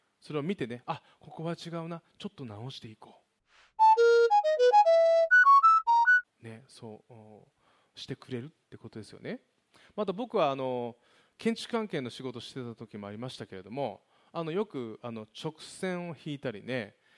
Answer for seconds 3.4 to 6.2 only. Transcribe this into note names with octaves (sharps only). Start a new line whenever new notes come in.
A5
A#4
G#5
D#5
B4
G#5
E5
F#6
C#6
E6
A#5
F#6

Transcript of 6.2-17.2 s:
うねそうしてくれるってことですよねまた僕はあの建築関係の仕事をしてた時もありましたけれどもあのよくあの直線を引いたりね